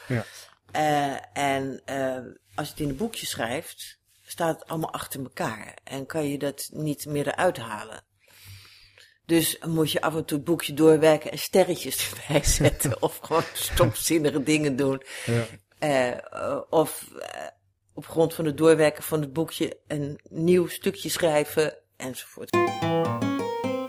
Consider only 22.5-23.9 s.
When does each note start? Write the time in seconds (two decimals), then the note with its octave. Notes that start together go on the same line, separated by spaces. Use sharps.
22.53 F4
22.67 G5
22.82 E3
23.05 A#2
23.22 C#4
23.39 A#4
23.64 C4